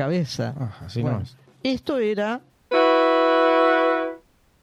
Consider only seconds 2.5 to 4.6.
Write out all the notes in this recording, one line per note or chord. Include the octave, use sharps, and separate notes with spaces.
E4 F#4 B4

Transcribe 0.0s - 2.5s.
cabeza. Ah, así Bueno, no es. Esto era